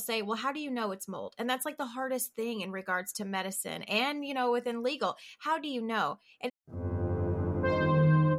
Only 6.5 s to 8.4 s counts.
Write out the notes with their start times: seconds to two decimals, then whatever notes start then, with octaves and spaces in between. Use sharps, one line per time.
6.70 G1 F2
7.63 D#3 C5